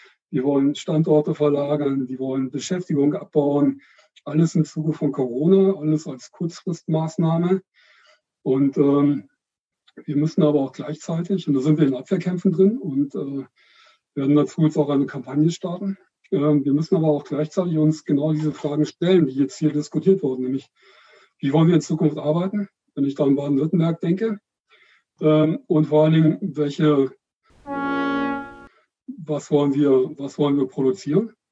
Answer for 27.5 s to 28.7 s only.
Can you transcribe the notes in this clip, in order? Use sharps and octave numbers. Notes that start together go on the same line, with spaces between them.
A#1 A#2 C#4